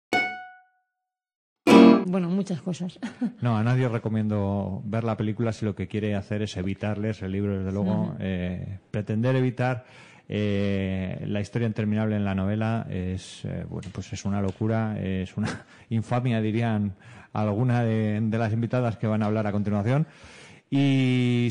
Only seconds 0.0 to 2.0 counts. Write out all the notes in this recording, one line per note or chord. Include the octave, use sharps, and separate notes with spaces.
F#5
G3 A#3 C#4 E4 F4